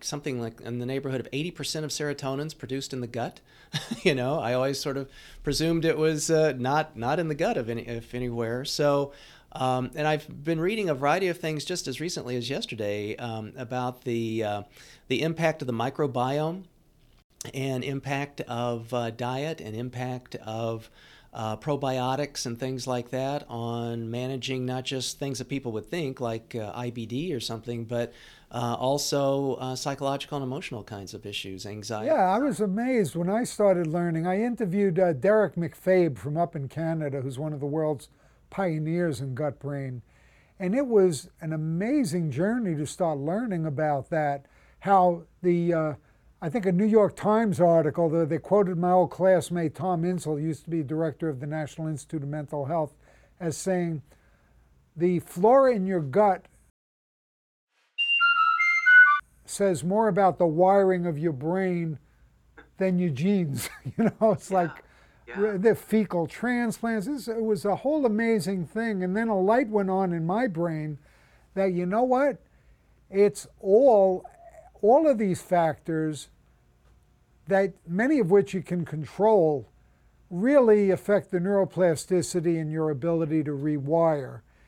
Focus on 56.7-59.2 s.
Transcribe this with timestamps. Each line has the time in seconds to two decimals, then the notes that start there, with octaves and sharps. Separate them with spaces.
57.98 F7
58.20 F6
58.35 E6
58.58 C7
58.85 F#6
59.05 D6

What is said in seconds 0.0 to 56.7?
something like in the neighborhood of 80% of serotonin is produced in the gut. you know, I always sort of presumed it was uh, not not in the gut of any if anywhere. So. Um, and I've been reading a variety of things just as recently as yesterday um, about the uh, the impact of the microbiome and impact of uh, diet and impact of uh, probiotics and things like that on managing not just things that people would think like uh, IBD or something, but uh, also uh, psychological and emotional kinds of issues, anxiety. Yeah, I was amazed when I started learning. I interviewed uh, Derrick MacFabe from up in Canada, who's one of the world's pioneers in gut brain. And it was an amazing journey to start learning about that, how the uh, I think a New York Times article, that they quoted my old classmate Tom Insel, used to be director of the National Institute of Mental Health, as saying, the flora in your gut